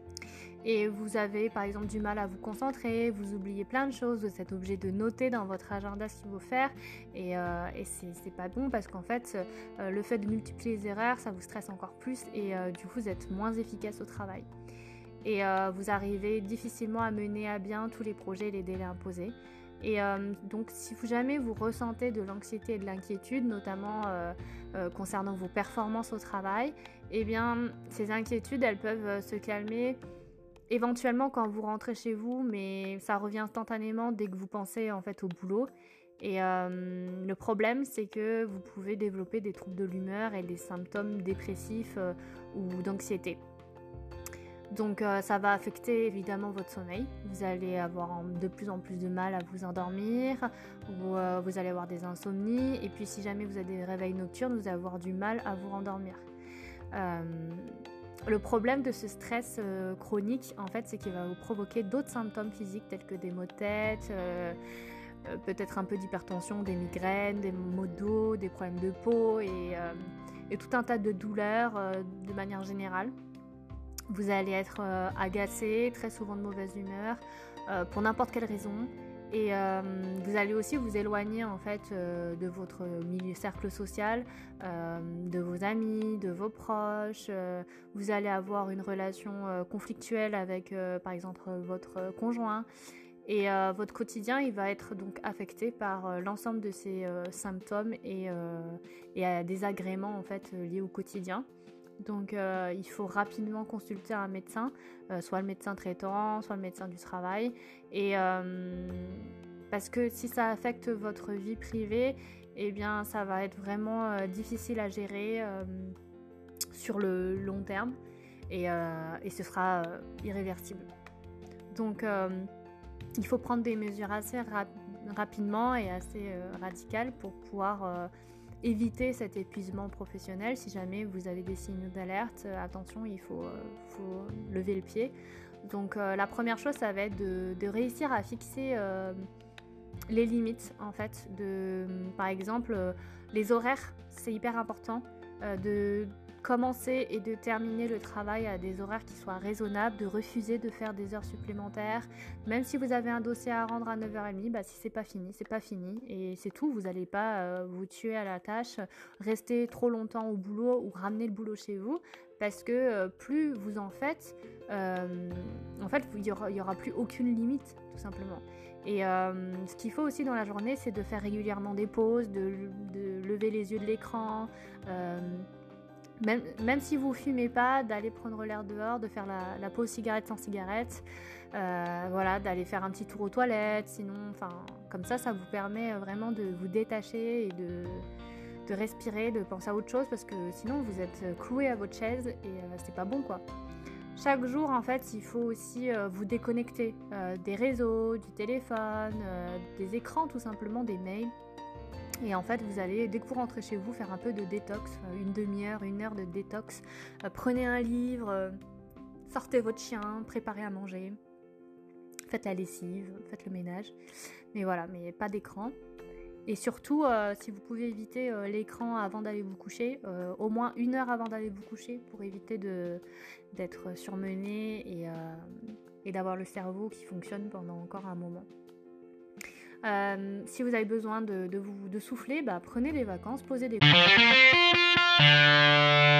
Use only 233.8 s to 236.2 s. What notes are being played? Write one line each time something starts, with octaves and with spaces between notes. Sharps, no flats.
D3
F3
G3
A#3
C4
F4
F4
F4
D3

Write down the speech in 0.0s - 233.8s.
et vous avez par exemple du mal à vous concentrer, vous oubliez plein de choses, vous êtes obligé de noter dans votre agenda ce qu'il faut faire et, euh, et c'est pas bon parce qu'en fait euh, le fait de multiplier les erreurs ça vous stresse encore plus et euh, du coup vous êtes moins efficace au travail. Et vous arrivez difficilement à mener à bien tous les projets et les délais imposés. Et donc si vous jamais vous ressentez de l'anxiété et de l'inquiétude, notamment concernant vos performances au travail, eh bien ces inquiétudes elles peuvent se calmer éventuellement quand vous rentrez chez vous, mais ça revient instantanément dès que vous pensez en fait au boulot. Et euh, le problème, c'est que vous pouvez développer des troubles de l'humeur et des symptômes dépressifs euh, ou d'anxiété. Donc euh, ça va affecter évidemment votre sommeil. Vous allez avoir de plus en plus de mal à vous endormir, ou vous allez avoir des insomnies, et puis si jamais vous avez des réveils nocturnes, vous allez avoir du mal à vous rendormir. Le problème de ce stress euh, chronique, en fait, c'est qu'il va vous provoquer d'autres symptômes physiques tels que des maux de tête, euh, euh, peut-être un peu d'hypertension, des migraines, des maux de dos, des problèmes de peau et, et tout un tas de douleurs de manière générale. Vous allez être agacé, très souvent de mauvaise humeur, pour n'importe quelle raison. Et euh, vous allez aussi vous éloigner en fait euh, de votre milieu cercle social, euh, de vos amis, de vos proches. vous allez avoir une relation conflictuelle avec par exemple votre conjoint. Et votre quotidien, il va être donc affecté par l'ensemble de ces symptômes et, des agréments en fait liés au quotidien. Donc euh, il faut rapidement consulter un médecin, euh, soit le médecin traitant, soit le médecin du travail. Et euh, parce que si ça affecte votre vie privée, eh bien ça va être vraiment difficile à gérer sur le long terme et, ce sera irréversible. Donc il faut prendre des mesures assez rapidement et assez radicales pour pouvoir éviter cet épuisement professionnel. Si jamais vous avez des signaux d'alerte, euh, attention, il faut, euh, faut, lever le pied. Donc euh, la première chose, ça va être de, réussir à fixer les limites, en fait. De, par exemple, les horaires, c'est hyper important. de commencer et de terminer le travail à des horaires qui soient raisonnables, de refuser de faire des heures supplémentaires. Même si vous avez un dossier à rendre à 9h30, bah, si c'est pas fini, c'est pas fini. Et c'est tout, vous n'allez pas euh, vous tuer à la tâche, rester trop longtemps au boulot ou ramener le boulot chez vous. Parce que euh, plus vous en faites, euh, en fait, il n'y aura, plus aucune limite, tout simplement. Et ce qu'il faut aussi dans la journée, c'est de faire régulièrement des pauses, de lever les yeux de l'écran. Même, si vous fumez pas, d'aller prendre l'air dehors, de faire la, pause cigarette sans cigarette, euh, voilà, d'aller faire un petit tour aux toilettes, sinon, enfin, comme ça, ça vous permet vraiment de vous détacher et de, respirer, de penser à autre chose, parce que sinon vous êtes cloué à votre chaise et euh, c'est pas bon quoi. Chaque jour, en fait, il faut aussi euh, vous déconnecter des réseaux, du téléphone, des écrans tout simplement, des mails. Et en fait, vous allez, dès que vous rentrez chez vous, faire un peu de détox, euh, une demi-heure, une heure de détox. Euh, prenez un livre, euh, sortez votre chien, préparez à manger, faites la lessive, faites le ménage. Mais voilà, mais pas d'écran. Et surtout, si vous pouvez éviter l'écran avant d'aller vous coucher, au moins une heure avant d'aller vous coucher pour éviter d'être surmené et, et d'avoir le cerveau qui fonctionne pendant encore un moment. Euh, si vous avez besoin de, vous de souffler, bah, prenez des vacances, posez des